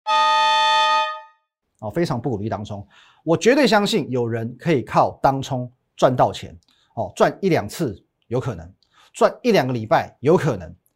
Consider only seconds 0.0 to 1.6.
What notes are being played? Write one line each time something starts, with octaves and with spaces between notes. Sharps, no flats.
D#5 A5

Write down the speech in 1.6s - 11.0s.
哦，非常不鼓励当冲。我绝对相信有人可以靠当冲赚到钱哦，赚一两次有可能。赚一两个礼拜有可能，